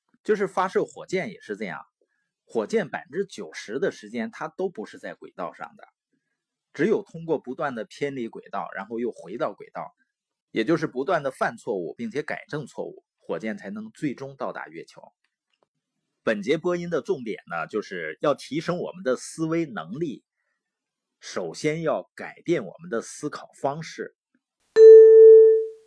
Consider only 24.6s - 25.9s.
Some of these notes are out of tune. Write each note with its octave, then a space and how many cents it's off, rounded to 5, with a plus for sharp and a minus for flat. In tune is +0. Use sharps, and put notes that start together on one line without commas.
A4 +15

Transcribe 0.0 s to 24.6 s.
就是发射火箭也是这样，火箭百分之九十的时间它都不是在轨道上的，只有通过不断的偏离轨道，然后又回到轨道，也就是不断的犯错误并且改正错误，火箭才能最终到达月球。本节播音的重点呢，就是要提升我们的思维能力。首先要改变我们的思考方式，